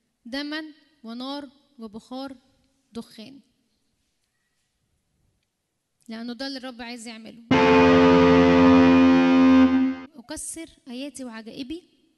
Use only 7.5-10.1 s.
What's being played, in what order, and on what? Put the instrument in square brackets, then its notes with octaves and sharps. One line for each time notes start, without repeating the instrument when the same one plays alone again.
[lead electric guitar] C4 A4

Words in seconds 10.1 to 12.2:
أكسر آياتي وعجائبي